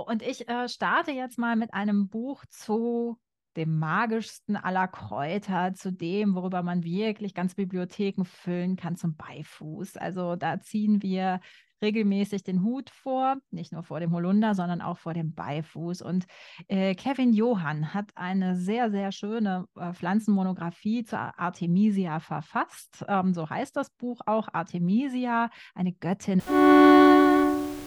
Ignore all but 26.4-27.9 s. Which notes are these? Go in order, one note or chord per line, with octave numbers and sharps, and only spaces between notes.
D4 F#4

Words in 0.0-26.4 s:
Und ich äh, starte jetzt mal mit einem Buch zu dem magischsten aller Kräuter, zu dem, worüber man wirklich ganz Bibliotheken füllen kann, zum Beifuß. Also da ziehen wir regelmäßig den Hut vor, nicht nur vor dem Holunder, sondern auch vor dem Beifuß. Und äh, Kevin Johann hat eine sehr, sehr schöne äh, Pflanzenmonographie zur Artemisia verfasst. Ähm, so heißt das Buch auch Artemisia, eine Göttin